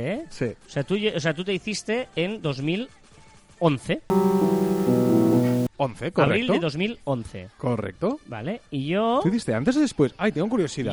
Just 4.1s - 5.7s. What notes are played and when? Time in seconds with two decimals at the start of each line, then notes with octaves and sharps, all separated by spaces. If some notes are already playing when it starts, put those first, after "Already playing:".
Already playing: F#3 G3
4.41 E3
4.87 B2
5.09 A2
5.32 B2